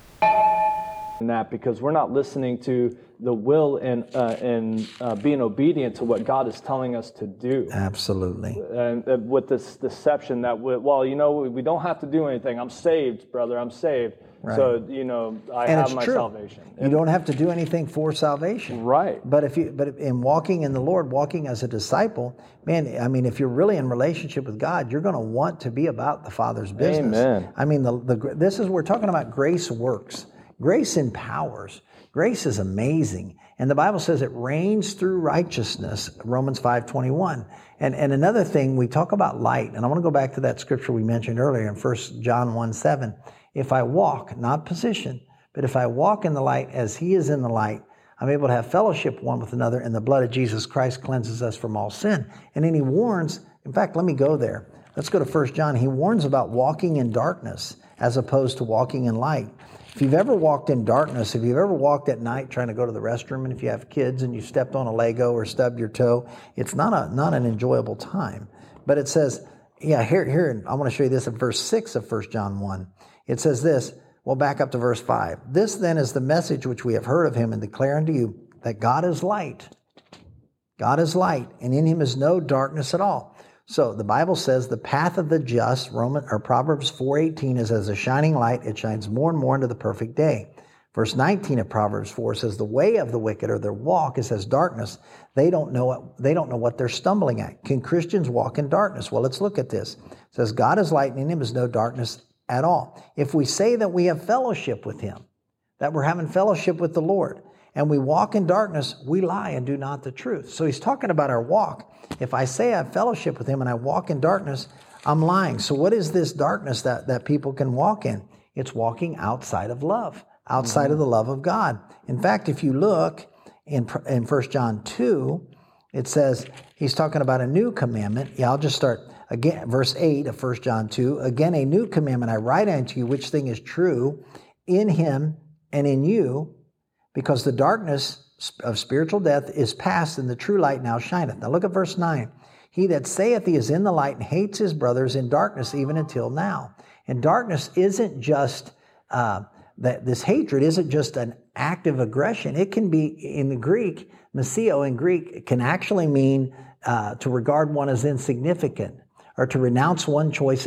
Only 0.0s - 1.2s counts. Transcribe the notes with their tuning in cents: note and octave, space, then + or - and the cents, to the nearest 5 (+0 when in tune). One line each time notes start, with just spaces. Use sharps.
D#5 +45 A5 -45